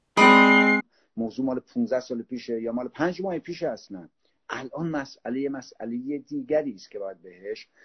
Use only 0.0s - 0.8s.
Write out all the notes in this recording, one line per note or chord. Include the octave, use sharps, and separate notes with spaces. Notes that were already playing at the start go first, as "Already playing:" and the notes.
G#3 C4 D5 D#5 B5 C7